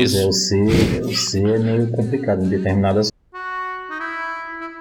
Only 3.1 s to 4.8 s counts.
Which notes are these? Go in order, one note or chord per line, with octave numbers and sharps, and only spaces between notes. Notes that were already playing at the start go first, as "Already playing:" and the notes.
F#4
D#4
E4
E4